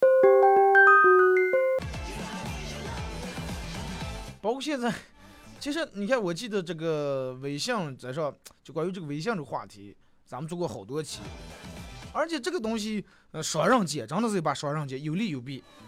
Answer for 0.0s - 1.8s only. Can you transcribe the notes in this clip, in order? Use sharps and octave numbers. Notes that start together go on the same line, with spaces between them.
C5
G4
G5
G4
G6
D#6
F#4
F#6
C7
C5